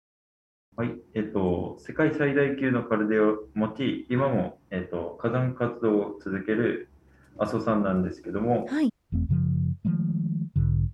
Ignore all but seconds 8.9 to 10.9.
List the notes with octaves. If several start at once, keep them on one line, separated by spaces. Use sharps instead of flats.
F1 E2 A3 C4
F#2 C#3 F3
D#3 F3 G#3 A3
B1 G#2 D3